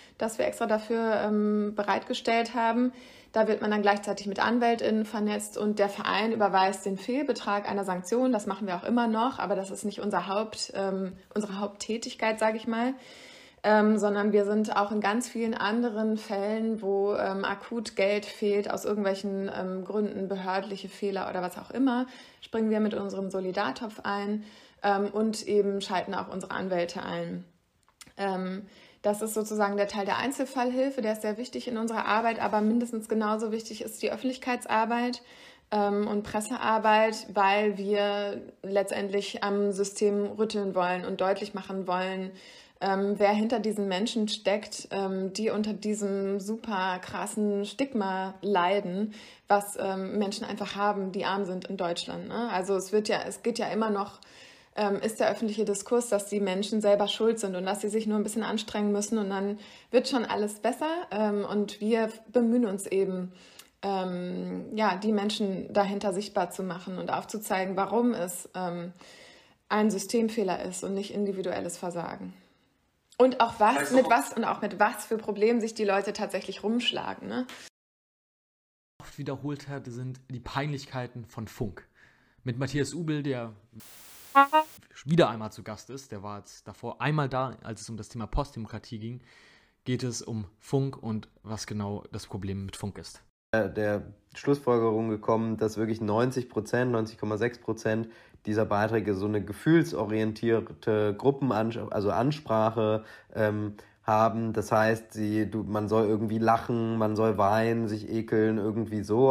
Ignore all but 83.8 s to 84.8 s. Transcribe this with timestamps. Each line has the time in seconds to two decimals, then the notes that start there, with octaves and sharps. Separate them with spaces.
84.36 C#4
84.53 D#4